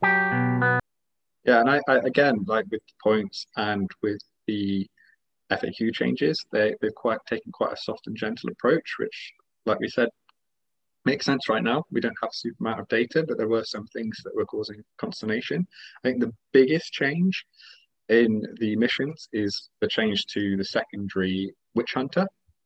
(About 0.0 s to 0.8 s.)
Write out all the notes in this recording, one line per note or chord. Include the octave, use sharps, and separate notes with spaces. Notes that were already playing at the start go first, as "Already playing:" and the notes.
F#3 G4
B2
B3